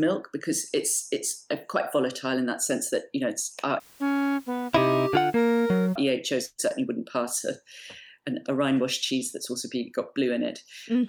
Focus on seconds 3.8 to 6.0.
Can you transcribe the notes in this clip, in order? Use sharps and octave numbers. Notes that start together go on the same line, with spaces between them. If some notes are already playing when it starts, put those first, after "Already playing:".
C#4
B3
C3 D#4 E4 G4
D3 F4 F#5
A#3 A#4
F#3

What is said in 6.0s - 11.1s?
EHO certainly wouldn't pass a an, a rind wash cheese that's also got blue in it Mhm.